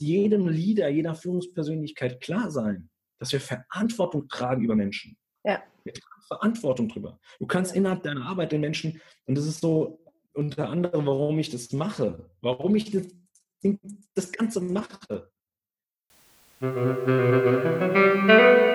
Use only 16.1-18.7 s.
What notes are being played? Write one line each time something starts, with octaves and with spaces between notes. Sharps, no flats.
C3
B2
C3
C3
B2
C3
B2
C3
E3
F#3
G3
A3
B3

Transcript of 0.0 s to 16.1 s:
jedem Leader, jeder Führungspersönlichkeit klar sein, dass wir Verantwortung tragen über Menschen. Ja. Wir tragen Verantwortung drüber. Du kannst ja. innerhalb deiner Arbeit den Menschen, und das ist so unter anderem, warum ich das mache, warum ich das, das Ganze mache,